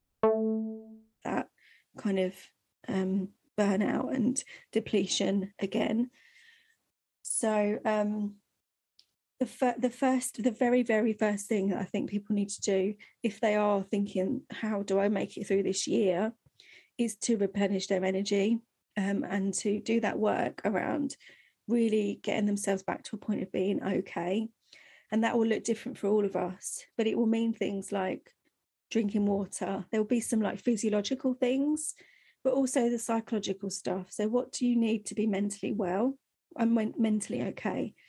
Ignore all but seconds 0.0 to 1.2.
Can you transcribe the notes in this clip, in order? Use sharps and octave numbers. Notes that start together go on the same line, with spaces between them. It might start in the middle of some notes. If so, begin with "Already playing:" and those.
A3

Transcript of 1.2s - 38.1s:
that kind of um, burnout and depletion again. So um, the fir- the first, the very very first thing that I think people need to do if they are thinking, how do I make it through this year, is to replenish their energy um, and to do that work around really getting themselves back to a point of being okay. And that will look different for all of us, but it will mean things like drinking water. There will be some like physiological things but also the psychological stuff. So, what do you need to be mentally well and mentally okay?